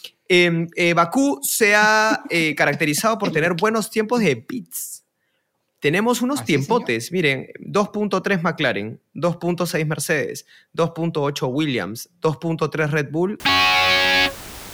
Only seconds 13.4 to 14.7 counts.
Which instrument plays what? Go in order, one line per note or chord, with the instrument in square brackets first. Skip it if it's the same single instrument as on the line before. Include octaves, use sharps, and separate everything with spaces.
[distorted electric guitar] C#4 F#4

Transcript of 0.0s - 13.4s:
eh, eh, Bakú se ha eh, caracterizado por tener buenos tiempos de pits. Tenemos unos ¿Ah, sí, tiempotes, miren, 2.3 McLaren, 2.6 Mercedes, 2.8 Williams, 2.3 Red Bull,